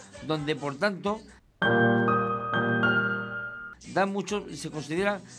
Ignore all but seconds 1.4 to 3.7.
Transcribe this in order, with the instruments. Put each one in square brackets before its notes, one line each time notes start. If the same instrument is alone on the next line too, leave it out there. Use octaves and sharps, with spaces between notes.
[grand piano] A#2 G3 G6
D#6
A#2 G3 G6
F6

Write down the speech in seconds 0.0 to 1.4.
donde por tanto